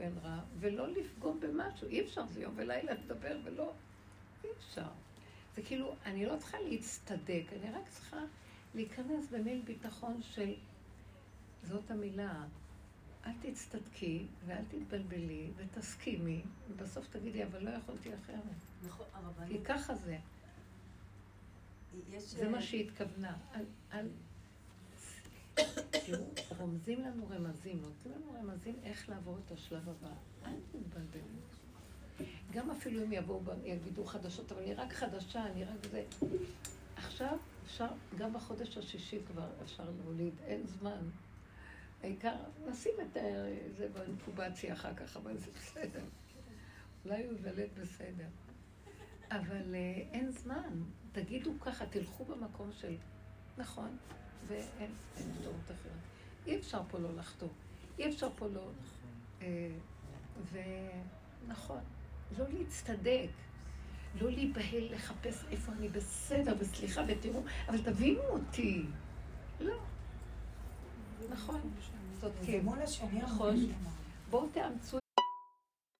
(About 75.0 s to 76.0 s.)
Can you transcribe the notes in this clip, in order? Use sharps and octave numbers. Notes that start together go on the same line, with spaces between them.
B5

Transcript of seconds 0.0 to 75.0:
אין רע, ולא לפגום במשהו. אי אפשר, זה יום ולילה לדבר ולא... אי אפשר. זה כאילו, אני לא צריכה להצטדק, אני רק צריכה להיכנס במיל ביטחון של... זאת המילה. אל תצטדקי ואל תתבלבלי ותסכימי, ובסוף תגידי, אבל לא יכולתי אחרת. נכון, הרבנית. כי ככה זה. יש... זה מה שהיא התכוונה. אל, אל, תראו, רומזים לנו רמזים, נותנים לנו רמזים איך לעבור את השלב הבא. אל תתבלבלו. גם אפילו אם יבואו, יגידו חדשות, אבל אני רק חדשה, אני רק זה. עכשיו אפשר, גם בחודש השישי כבר אפשר להוליד, אין זמן. העיקר, נשים את זה באינקובציה אחר כך, אבל זה בסדר. אולי הוא ייוולד בסדר. אבל אה, אין זמן. תגידו ככה, תלכו במקום של, נכון, ואין אפשרות אחרת. אי אפשר פה לא לחטוא. אי אפשר פה לא... אה, ונכון, לא להצטדק, לא להיבהל לחפש איפה אני בסדר, וסליחה, ותראו, אבל תבינו אותי. לא. נכון, צודקים. מול השני נכון. בואו תאמצו